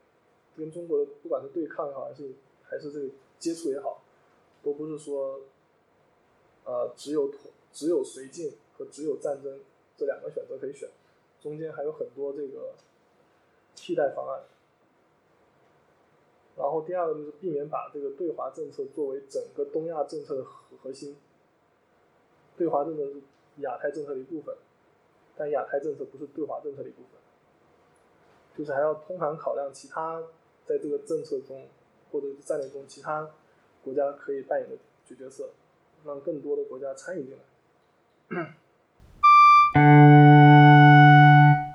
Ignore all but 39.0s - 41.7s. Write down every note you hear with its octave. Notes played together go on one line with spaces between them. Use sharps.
D6
D3 F#5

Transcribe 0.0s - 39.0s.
跟中国的不管是对抗也好，还是还是这个接触也好，都不是说呃只有妥只有绥靖和只有战争这两个选择可以选，中间还有很多这个替代方案。然后第二个就是避免把这个对华政策作为整个东亚政策的核核心。对华政策是亚太政策的一部分，但亚太政策不是对华政策的一部分，就是还要通盘考量其他在这个政策中或者是战略中其他国家可以扮演的角色，让更多的国家参与进来。